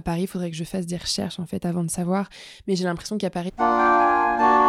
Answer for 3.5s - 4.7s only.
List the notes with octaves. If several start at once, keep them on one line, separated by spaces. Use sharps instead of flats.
A#3 D4 F4 F#5
G5
G#5
A#3 D4 F#4 A5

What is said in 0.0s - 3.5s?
Paris, il faudrait que je fasse des recherches en fait avant de savoir. Mais j'ai l'impression qu'à Paris,